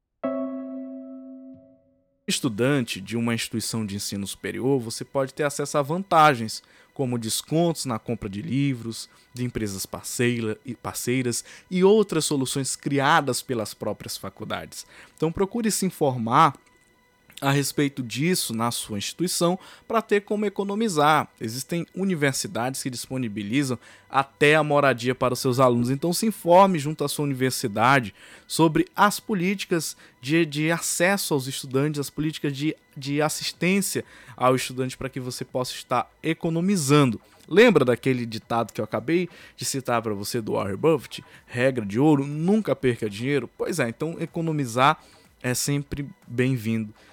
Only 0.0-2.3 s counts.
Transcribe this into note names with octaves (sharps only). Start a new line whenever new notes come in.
C4 C#5 E5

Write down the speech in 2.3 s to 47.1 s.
estudante de uma instituição de ensino superior, você pode ter acesso a vantagens, como descontos na compra de livros, de empresas parceira, parceiras e outras soluções criadas pelas próprias faculdades. Então procure se informar a respeito disso na sua instituição para ter como economizar. Existem universidades que disponibilizam até a moradia para os seus alunos, então se informe junto à sua universidade sobre as políticas de, de acesso aos estudantes, as políticas de, de assistência ao estudante para que você possa estar economizando. Lembra daquele ditado que eu acabei de citar para você do Warren Buffett? Regra de ouro, nunca perca dinheiro? Pois é, então economizar é sempre bem-vindo